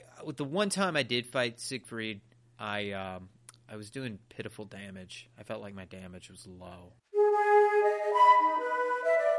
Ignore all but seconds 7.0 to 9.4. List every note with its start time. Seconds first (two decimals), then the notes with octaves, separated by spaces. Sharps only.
7.14 G#4
7.31 G#4
7.83 D#5
8.01 D#5
8.14 B5
8.41 D#4
8.59 B4
9.03 E5
9.18 D5